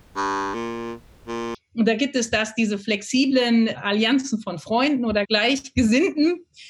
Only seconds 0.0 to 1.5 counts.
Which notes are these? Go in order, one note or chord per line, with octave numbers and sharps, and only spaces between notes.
G2
A#2
A#2